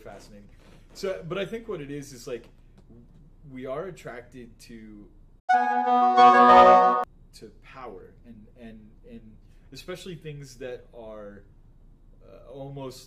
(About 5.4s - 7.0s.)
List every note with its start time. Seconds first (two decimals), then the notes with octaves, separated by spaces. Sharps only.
5.49 F#5
5.53 B3 G#5
5.69 B3
5.86 B3
6.01 F#4
6.17 B3 C#6
6.33 B3 C#5
6.48 F#3 D#5
6.65 F#4
6.80 B3